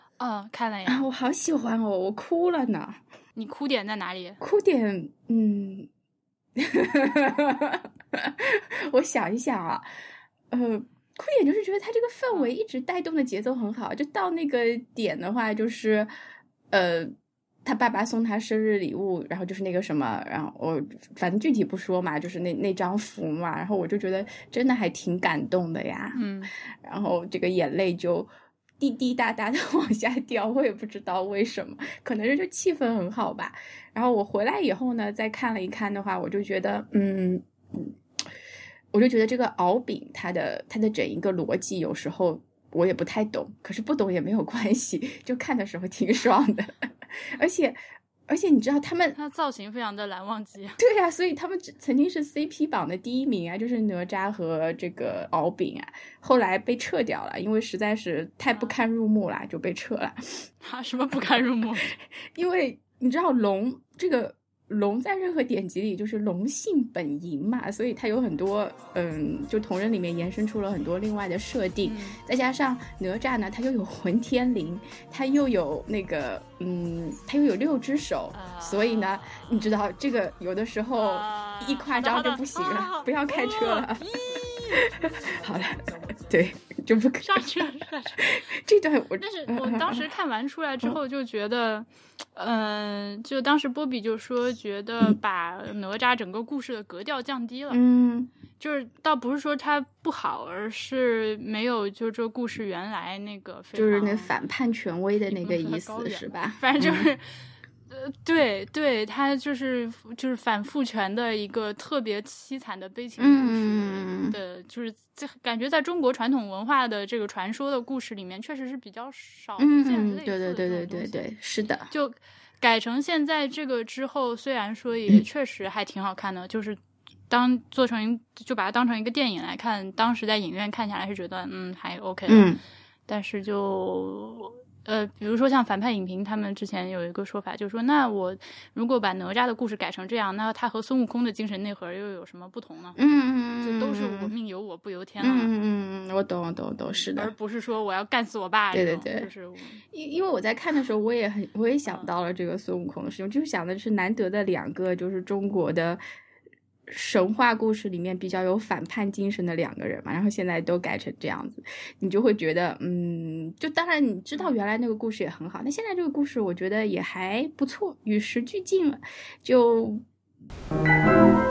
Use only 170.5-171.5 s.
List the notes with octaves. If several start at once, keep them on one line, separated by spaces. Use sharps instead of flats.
D#3
G#5 F#6 B6
G#2 B2 E4 C5 E6
A#5 B5
C5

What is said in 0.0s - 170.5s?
嗯，看了呀。我好喜欢哦，我哭了呢。你哭点在哪里？哭点，嗯，我想一想啊，呃。哭点就是觉得他这个氛围一直带动的节奏很好，就到那个点的话，就是呃，他爸爸送他生日礼物，然后就是那个什么，然后我反正具体不说嘛，就是那那张符嘛，然后我就觉得真的还挺感动的呀，嗯，然后这个眼泪就滴滴答答的 往下掉，我也不知道为什么，可能是就气氛很好吧。然后我回来以后呢，再看了一看的话，我就觉得，嗯嗯。我就觉得这个敖丙他的他的整一个逻辑有时候我也不太懂，可是不懂也没有关系，就看的时候挺爽的。而且 而且你知道他们他造型非常的难忘记，对呀，所以他们曾经是 CP 榜的第一名啊，就是哪吒和这个敖丙啊，后来被撤掉了，因为实在是太不堪入目了，就被撤了。啊，什么不堪入目？因为你知道龙这个。龙在任何典籍里就是龙性本淫嘛，所以它有很多，嗯，就同人里面延伸出了很多另外的设定。再加上哪吒呢，他又有混天绫，他又有那个，嗯，他又有六只手，所以呢，你知道这个有的时候一夸张就不行了，不要开车了。好了，对，就不上去了，上去。这段我，但是我当时看完出来之后就觉得。嗯，就当时波比就说，觉得把哪吒整个故事的格调降低了。嗯，就是倒不是说它不好，而是没有就这故事原来那个，就是那反叛权威的那个意思，是吧？反正就是。呃，对对，他就是就是反父权的一个特别凄惨的悲情故事的，就是这感觉在中国传统文化的这个传说的故事里面，确实是比较少见类似的。对对对对对对，是的。就改成现在这个之后，虽然说也确实还挺好看的，就是 当做成就把它当成一个电影来看，当时在影院看下来是觉得嗯还 OK 的，但是就。呃，比如说像反派影评，他们之前有一个说法，就是说，那我如果把哪吒的故事改成这样，那他和孙悟空的精神内核又有什么不同呢？嗯嗯嗯，这都是我命由我不由天了。嗯嗯嗯，我懂，我懂我，懂，是的。而不是说我要干死我爸。对对对，就是因因为我在看的时候，我也很，我也想到了这个孙悟空的事情，就想的是难得的两个，就是中国的。神话故事里面比较有反叛精神的两个人嘛，然后现在都改成这样子，你就会觉得，嗯，就当然你知道原来那个故事也很好，那现在这个故事我觉得也还不错，与时俱进了。就